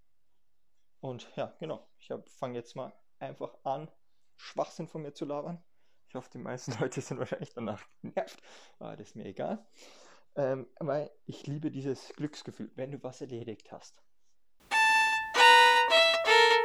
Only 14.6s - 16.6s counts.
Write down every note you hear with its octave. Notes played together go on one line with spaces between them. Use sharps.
A5
B4 A#5
E5
A4 A#4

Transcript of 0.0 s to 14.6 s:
Und ja, genau. Ich fange jetzt mal einfach an, Schwachsinn von mir zu labern. Ich hoffe, die meisten Leute sind wahrscheinlich danach genervt. Aber das ist mir egal. Ähm, weil ich liebe dieses Glücksgefühl, wenn du was erledigt hast.